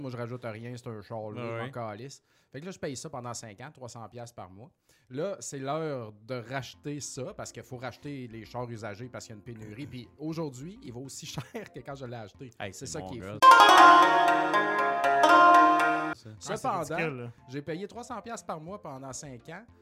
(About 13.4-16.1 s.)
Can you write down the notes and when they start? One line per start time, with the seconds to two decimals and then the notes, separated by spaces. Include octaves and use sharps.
13.42 C5
13.51 A#4
13.60 G#4
13.69 F#4
13.77 D#3 F4
14.02 F#3
14.28 D#3
14.54 G#3
14.79 C#3
15.04 C#3
15.23 D#4
15.29 D#3 F4
15.54 D#3
15.80 D#3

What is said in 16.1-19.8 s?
ça. Ah, c'est Cependant, là. j'ai payé 300$ piastres par mois pendant 5 ans.